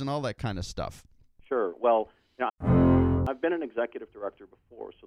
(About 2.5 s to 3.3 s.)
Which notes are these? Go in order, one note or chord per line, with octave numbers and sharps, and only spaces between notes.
F1 F2 C3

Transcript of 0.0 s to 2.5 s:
and all that kind of stuff. Sure. Well, you know,